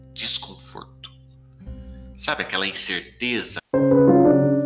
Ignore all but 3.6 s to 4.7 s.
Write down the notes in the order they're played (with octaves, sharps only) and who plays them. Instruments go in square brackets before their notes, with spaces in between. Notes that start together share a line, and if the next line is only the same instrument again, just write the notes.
[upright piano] C#3 C5
C#3 B4
F#3 F4
C#3 D4
C#3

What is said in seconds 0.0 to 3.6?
desconforto. Sabe aquela incerteza,